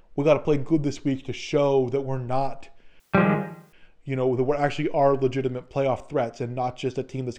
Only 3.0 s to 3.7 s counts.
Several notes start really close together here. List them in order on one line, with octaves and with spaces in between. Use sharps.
G3 F3 G#3 D#3